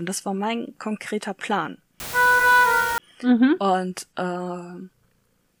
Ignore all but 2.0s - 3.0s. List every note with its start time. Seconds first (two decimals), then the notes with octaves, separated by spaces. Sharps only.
2.14 B4
2.39 B4
2.65 A#4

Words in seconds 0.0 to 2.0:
Und das war mein konkreter Plan.